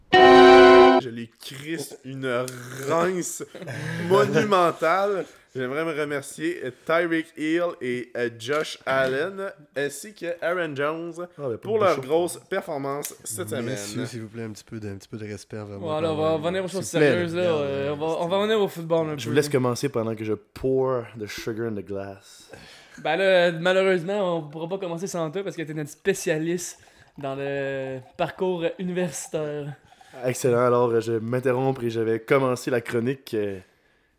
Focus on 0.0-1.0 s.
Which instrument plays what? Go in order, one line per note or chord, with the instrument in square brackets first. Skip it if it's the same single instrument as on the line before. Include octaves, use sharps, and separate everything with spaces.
[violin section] C4 F#5 G5 [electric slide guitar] F#4 [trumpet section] B4 C5 E5